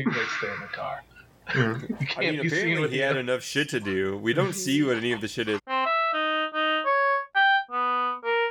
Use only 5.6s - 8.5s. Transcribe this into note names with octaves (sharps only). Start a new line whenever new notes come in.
C4
E5
D#4
D#4
C#5
G5
B3
A#4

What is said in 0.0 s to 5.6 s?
He's like, stay in the car. You can't mean, be seen apparently with he you. had enough shit to do. We don't see what any of the shit is.